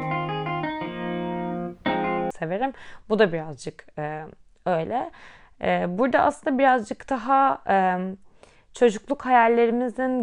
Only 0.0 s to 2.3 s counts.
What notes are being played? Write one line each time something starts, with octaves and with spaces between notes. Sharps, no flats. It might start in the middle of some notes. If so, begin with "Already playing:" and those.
Already playing: D#3 C4
F4
G#4
F4
D#4
F3 A#3
F3 G#3 C4 D#4
F4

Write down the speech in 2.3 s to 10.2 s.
severim. Bu da birazcık öyle. Burada aslında birazcık daha çocukluk hayallerimizin